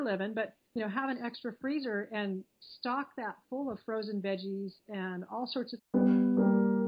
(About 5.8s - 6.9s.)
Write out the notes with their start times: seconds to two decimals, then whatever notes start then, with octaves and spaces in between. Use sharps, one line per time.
5.94 G3 B3
6.37 G3 A#3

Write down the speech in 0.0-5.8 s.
living, but you know, have an extra freezer and stock that full of frozen veggies and all sorts of